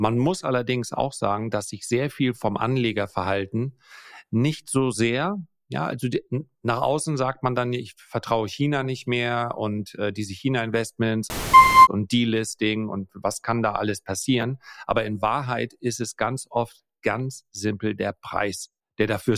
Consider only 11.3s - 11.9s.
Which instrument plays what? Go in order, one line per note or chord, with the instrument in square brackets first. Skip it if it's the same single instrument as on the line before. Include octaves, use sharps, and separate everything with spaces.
[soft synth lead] C6